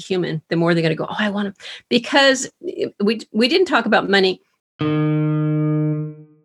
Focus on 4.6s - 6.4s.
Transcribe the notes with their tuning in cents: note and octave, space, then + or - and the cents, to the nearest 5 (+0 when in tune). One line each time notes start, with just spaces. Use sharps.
D#3 -35